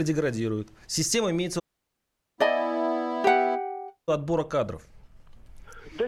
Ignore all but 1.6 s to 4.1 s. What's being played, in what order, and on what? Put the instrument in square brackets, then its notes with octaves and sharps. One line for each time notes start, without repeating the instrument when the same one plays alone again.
[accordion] B3 E4 [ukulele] D5 D#5 G#5
[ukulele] G4 F#5